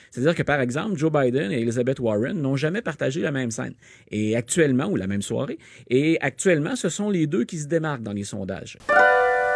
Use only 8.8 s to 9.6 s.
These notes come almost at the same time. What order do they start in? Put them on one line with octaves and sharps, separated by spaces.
D5 F5 F#5 B4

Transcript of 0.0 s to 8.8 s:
C'est-à-dire que, par exemple, Joe Biden et Elizabeth Warren n'ont jamais partagé la même scène. Et actuellement, ou la même soirée, et actuellement, ce sont les deux qui se démarquent dans les sondages.